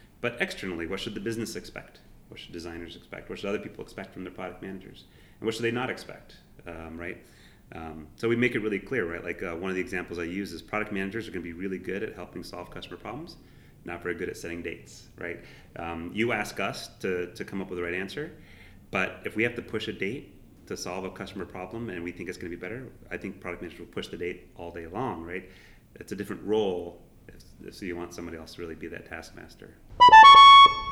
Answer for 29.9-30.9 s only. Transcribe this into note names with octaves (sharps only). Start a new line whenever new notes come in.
B5
A5
C#6
C#6